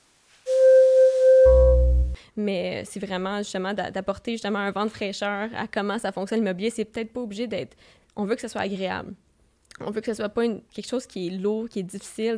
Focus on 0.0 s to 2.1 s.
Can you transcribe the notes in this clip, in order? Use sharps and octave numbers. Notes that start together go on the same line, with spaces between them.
C5
B1